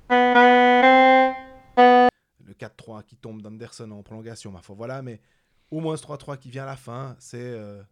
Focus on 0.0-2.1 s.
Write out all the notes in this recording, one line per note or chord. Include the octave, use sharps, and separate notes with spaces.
B3
B3
C4
B3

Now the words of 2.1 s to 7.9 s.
le 4-3 qui tombe d'Anderson en prolongation, ma foi, voilà, mais au moins ce 3-3 qui vient à la fin, c'est